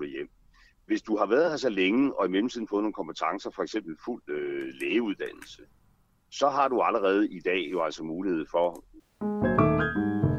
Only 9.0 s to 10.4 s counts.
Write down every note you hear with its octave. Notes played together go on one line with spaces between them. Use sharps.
G#3
A#1 F#3 C5 G#6
D#1 D#3 A3 E5 D6
D#6 F6 G6 G#6
G#2 G3
F1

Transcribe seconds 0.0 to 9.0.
hjem. Hvis du har været her så længe, og i mellemtiden fået nogle kompetencer, for eksempel fuld øh, lægeuddannelse, så har du allerede i dag jo altså mulighed for,